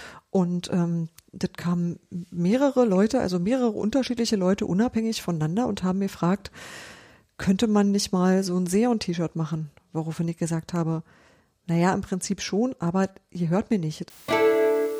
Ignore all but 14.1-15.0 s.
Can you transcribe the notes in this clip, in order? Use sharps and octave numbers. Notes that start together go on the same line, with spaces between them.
D4 E4 A4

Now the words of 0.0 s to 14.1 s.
Und ähm, das kamen mehrere Leute, also mehrere unterschiedliche Leute unabhängig voneinander und haben mir gefragt, könnte man nicht mal so ein Seon-T-Shirt machen? Woraufhin ich gesagt habe, naja, im Prinzip schon, aber ihr hört mir nicht.